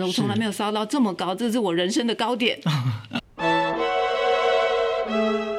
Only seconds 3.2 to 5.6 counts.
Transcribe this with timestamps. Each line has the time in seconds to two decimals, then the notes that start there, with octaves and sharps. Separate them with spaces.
3.39 E3 C#5 E5 A5
3.76 A#4 C5 C#5 E5 F#5
5.06 A3 G#4 E5